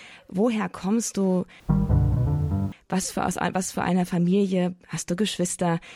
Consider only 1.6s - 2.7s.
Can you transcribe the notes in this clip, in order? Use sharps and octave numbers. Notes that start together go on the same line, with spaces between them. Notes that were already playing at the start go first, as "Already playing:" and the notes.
G#1 D#3 G3
C2 G2 B2 D3
G#2 B2
F2 D3
G2